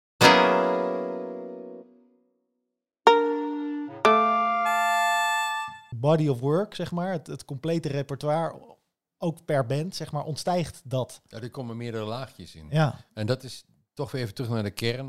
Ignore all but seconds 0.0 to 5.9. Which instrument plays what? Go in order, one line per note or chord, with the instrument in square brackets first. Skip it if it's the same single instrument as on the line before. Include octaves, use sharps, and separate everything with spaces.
[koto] F#3 A#3 B3 C#4 E4 G#4
[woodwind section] D4 [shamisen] A#4
[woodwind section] A2 C#3
[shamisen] A3 [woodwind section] F5 [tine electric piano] D6
[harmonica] A5